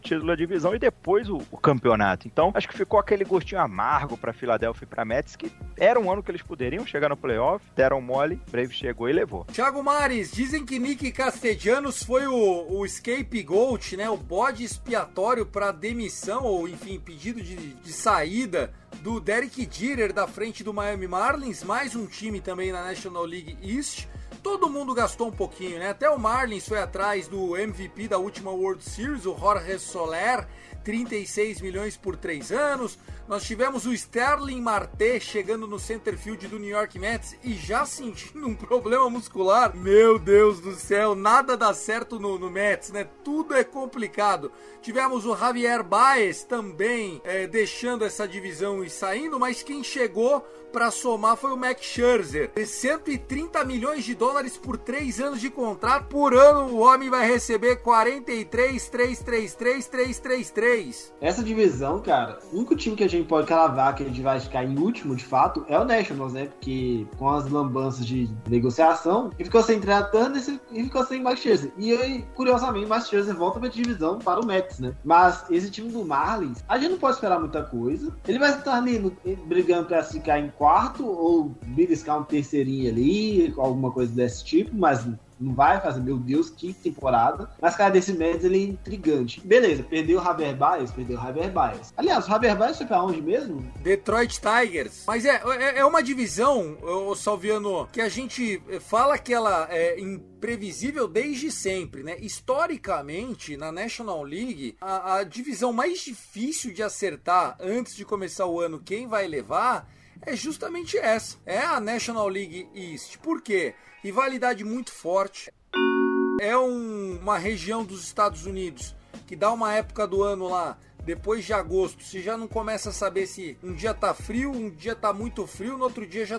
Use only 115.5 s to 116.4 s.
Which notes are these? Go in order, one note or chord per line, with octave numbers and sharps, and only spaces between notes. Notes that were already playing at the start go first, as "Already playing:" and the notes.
A#3 C#4 F#4